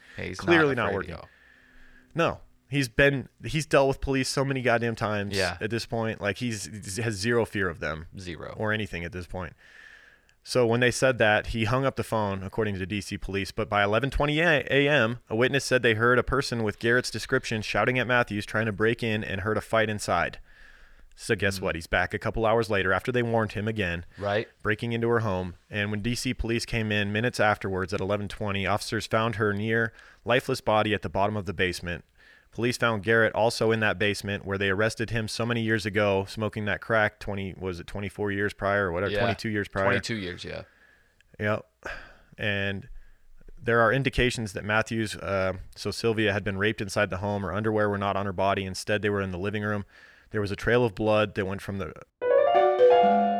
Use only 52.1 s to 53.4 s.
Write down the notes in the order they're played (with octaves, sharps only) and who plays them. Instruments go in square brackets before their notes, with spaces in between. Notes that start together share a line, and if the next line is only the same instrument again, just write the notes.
[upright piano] B4
C#5
D5
F5
[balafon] F#4 [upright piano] D5 F#5
[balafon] B4
[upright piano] F5 G#5
[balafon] G#3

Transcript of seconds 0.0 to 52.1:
He's clearly not, not working. No, He's been he's dealt with police so many goddamn times. Yeah. At this point, like he's he has zero fear of them. Zero. Or anything at this point. So when they said that, he hung up the phone, according to DC police. But by 11:20 a.m., a witness said they heard a person with Garrett's description shouting at Matthews, trying to break in, and heard a fight inside. So guess mm what? He's back a couple hours later after they warned him again. Right. Breaking into her home, and when DC police came in minutes afterwards at 11:20, officers found her near lifeless body at the bottom of the basement. Police found Garrett also in that basement where they arrested him so many years ago, smoking that crack. Twenty was it twenty four years prior or whatever? Yeah. Twenty two years prior. Twenty two years, yeah. Yep. And there are indications that Matthews, uh, so Sylvia had been raped inside the home. Her underwear were not on her body. Instead, they were in the living room. There was a trail of blood that went from the